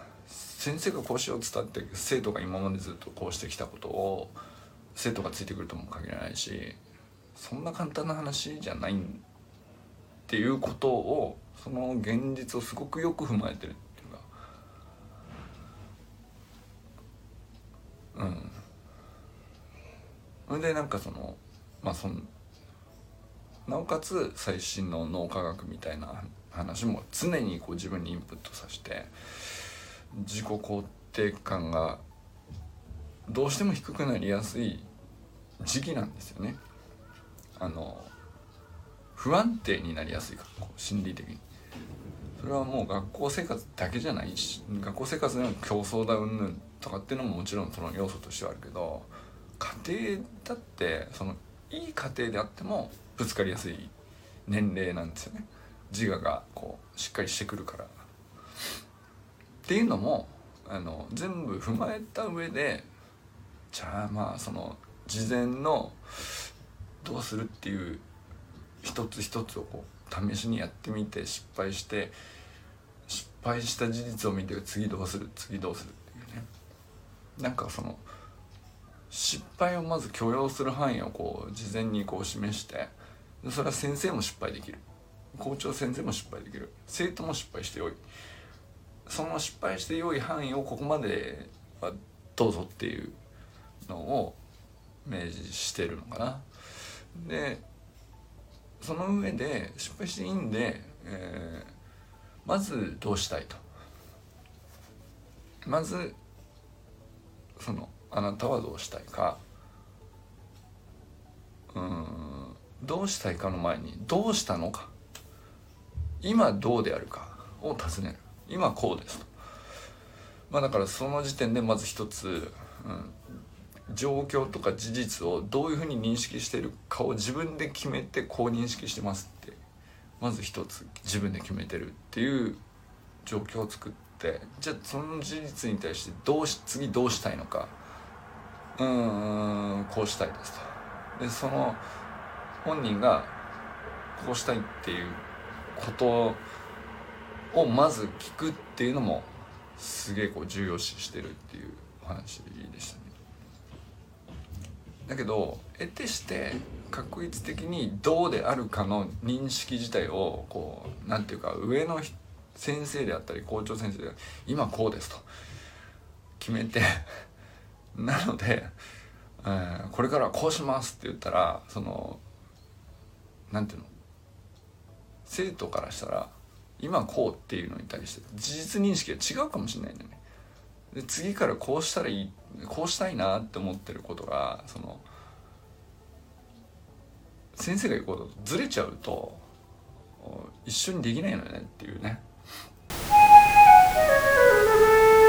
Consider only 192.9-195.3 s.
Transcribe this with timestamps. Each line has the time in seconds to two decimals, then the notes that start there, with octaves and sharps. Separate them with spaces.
193.11 G#5
193.30 G#5
193.48 G#5
193.67 F#5
193.95 D#5
194.09 C#5
194.22 C#5
194.37 B4
194.51 G#4
194.65 A4
194.74 G#4
194.79 A4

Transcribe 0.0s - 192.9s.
先生がこうしようっつったって生徒が今までずっとこうしてきたことを生徒がついてくるとも限らないしそんな簡単な話じゃないっていうことをその現実をすごくよく踏まえてるっていうかうんそれでなんかそのまあそのなおかつ最新の脳科学みたいな話も常にこう自分にインプットさせて自己肯定感がどうしても低くなりやすい時期なんですよね。あの不安定になりやすいから心理的に。それはもう学校生活だけじゃないし学校生活での競争だうんぬんとかっていうのももちろんその要素としてはあるけど家庭だってそのいい家庭であってもぶつかりやすい年齢なんですよね自我がこうしっかりしてくるから。っていうのもあの全部踏まえた上でじゃあまあその事前のどうするっていう一つ一つをこう試しにやってみて失敗して失敗した事実を見て次どうする次どうするっていうね。なんかその失敗をまず許容する範囲をこう事前にこう示してそれは先生も失敗できる。校長先生も失敗できる。生徒も失敗してよい。その失敗して良い範囲をここまではどうぞっていうのを明示してるのかな。でその上で失敗していいんで、えー、まずどうしたいと。まずそのあなたはどうしたいか。うんどうしたいかの前にどうしたのか。今どうであるかを尋ねる。今こうですと。まあだからその時点でまず一つ、うん、状況とか事実をどういうふうに認識してるかを自分で決めてこう認識してますって。まず一つ自分で決めてるっていう状況を作って。じゃあその事実に対してどうし次どうしたいのか。うーんこうしたいですと。でその本人がこうしたいっていうことをまず聞くっていうのもすげえこう重要視してるっていう話でしたね。だけど得てして確率的にどうであるかの認識自体をこう何て言うか上の先生であったり校長先生で今こうですと決めてなので、えー、これからはこうしますって言ったらその何て言うの生徒からしたら今こうっていうのに対して事実認識が違うかもしれないんだよね。で次からこうしたらいいこうしたいなって思ってることがその先生が言うこととずれちゃうと一緒にできないのよねっていうね。